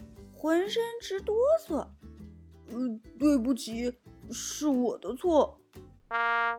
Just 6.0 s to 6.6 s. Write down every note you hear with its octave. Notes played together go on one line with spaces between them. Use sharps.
A#3